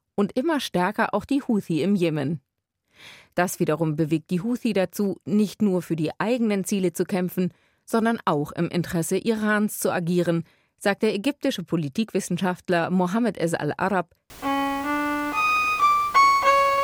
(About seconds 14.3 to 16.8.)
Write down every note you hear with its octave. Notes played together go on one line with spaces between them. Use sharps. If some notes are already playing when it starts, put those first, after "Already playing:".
C#4
D4
D#6
D6
C#6
C#5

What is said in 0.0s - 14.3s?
und immer stärker auch die Houthi im Jemen. Das wiederum bewegt die Houthi dazu, nicht nur für die eigenen Ziele zu kämpfen, sondern auch im Interesse Irans zu agieren, sagt der ägyptische Politikwissenschaftler Mohammed Es al-Arab,